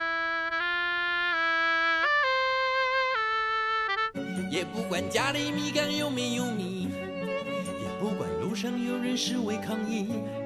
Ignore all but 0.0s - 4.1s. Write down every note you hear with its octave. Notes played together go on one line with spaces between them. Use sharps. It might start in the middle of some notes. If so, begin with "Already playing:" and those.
Already playing: E4
E4
F4
E4
D5
C5
A4
G4
A4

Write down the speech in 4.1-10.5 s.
也不管家里米缸有没有米，也不管路上有人示威抗议，